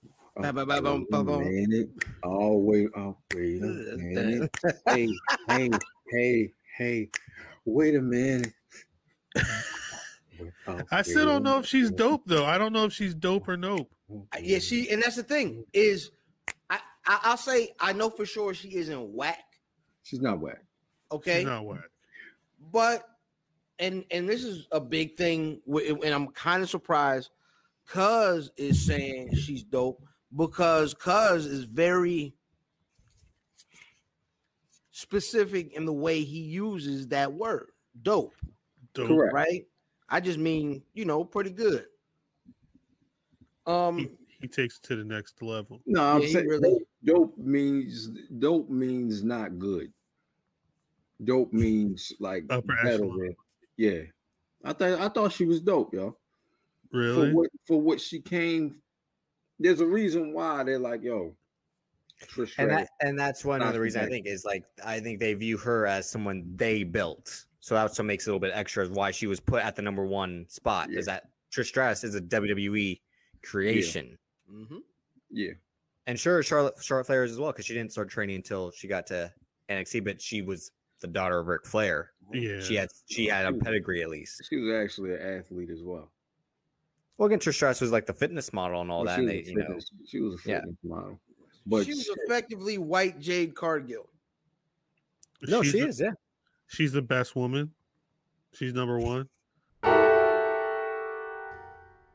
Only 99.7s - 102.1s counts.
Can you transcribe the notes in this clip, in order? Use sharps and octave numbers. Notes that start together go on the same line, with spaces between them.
E4 F#4 G4 A4 A#4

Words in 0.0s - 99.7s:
Oh, Ba- ba- ba- bum, wait ba- a bum. minute. Oh wait, oh wait a minute. hey, hey, hey, hey. Wait a minute. Oh, I still don't know if she's dope though. I don't know if she's dope or nope. Yeah, she, and that's the thing is, I, I I'll say I know for sure she isn't whack. She's not whack. Okay, She's not whack. but and and this is a big thing, and I'm kind of surprised. Cuz is saying she's dope because Cuz is very specific in the way he uses that word, dope. Dope. Correct. Right? I just mean you know pretty good. Um, He, he takes it to the next level. No, I'm Yeah, saying really- dope means dope means not good. Dope means like Upper echelon. yeah. I thought I thought she was dope, yo. Really? For what for what she came. There's a reason why they're like, yo, Trish and that and that's one other Not reason I think is like I think they view her as someone they built. So that also makes it a little bit extra of why she was put at the number one spot. Is that Trish Stratus is a WWE creation. mhm. yeah. And sure, Charlotte Charlotte Flair is as well because she didn't start training until she got to NXT, but she was the daughter of Ric Flair. yeah. She had she had a pedigree at least. She was actually an athlete as well. Well, again, Trish Stratus was like the fitness model and all But that. she, And was they, a you know, fitness, she was a Yeah. model. But she was shit, effectively white Jade Cargill. no, she's she the, is. Yeah, She's the best woman. She's number one.